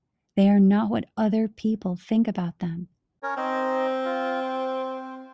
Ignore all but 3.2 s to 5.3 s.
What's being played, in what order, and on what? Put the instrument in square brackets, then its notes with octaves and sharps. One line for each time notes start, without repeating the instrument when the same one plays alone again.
[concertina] C#4 A#4 C#5
[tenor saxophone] C4 [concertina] D#4 C5 D#5
[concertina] F4
C5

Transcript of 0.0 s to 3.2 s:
They are not what other people think about them,